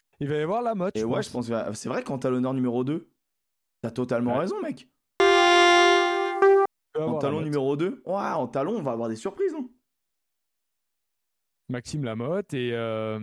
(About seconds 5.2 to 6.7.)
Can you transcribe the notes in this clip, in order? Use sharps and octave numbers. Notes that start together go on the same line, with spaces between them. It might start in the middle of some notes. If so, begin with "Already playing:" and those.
Already playing: F4 G4
G4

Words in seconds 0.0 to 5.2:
Il va y avoir la motte. Et ouais, je pense. C'est vrai qu'en talonneur numéro 2, t'as totalement raison, mec.